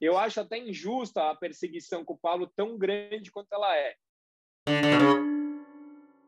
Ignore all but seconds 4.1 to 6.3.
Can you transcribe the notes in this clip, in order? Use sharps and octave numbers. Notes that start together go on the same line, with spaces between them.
D3
D3
B2
C#3